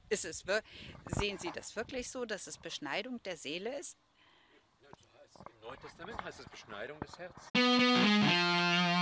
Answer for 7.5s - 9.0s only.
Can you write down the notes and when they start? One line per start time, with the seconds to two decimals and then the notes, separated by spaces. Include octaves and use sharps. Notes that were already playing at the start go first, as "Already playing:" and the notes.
7.56 B3
7.79 B3
7.96 F#3
8.03 G#3
8.22 D3
8.27 F3